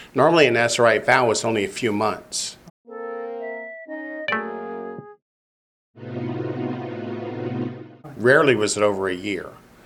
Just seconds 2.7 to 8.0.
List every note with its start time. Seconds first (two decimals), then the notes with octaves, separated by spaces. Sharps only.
2.88 A#3 C4 A4 A#4
3.40 E5
3.88 C#4 D#4 D#5
4.28 F#2 A3 A#3 G#4 D5
5.94 A2 C3 B3 D#4 F4 F#4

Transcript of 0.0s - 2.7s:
Normally, a Nazarite vow was only a few months.